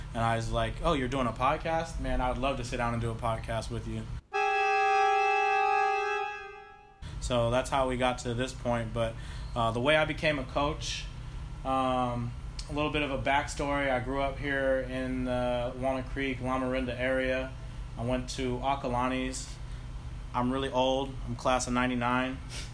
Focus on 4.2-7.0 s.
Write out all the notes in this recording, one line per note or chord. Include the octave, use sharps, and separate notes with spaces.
G4 G#4 G#5 E6